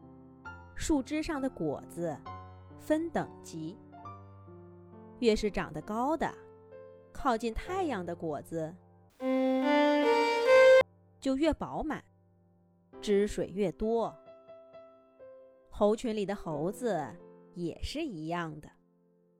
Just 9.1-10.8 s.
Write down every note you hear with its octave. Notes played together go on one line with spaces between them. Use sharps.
C4
D4
A#4
C5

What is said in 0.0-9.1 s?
树枝上的果子分等级，越是长得高的，靠近太阳的果子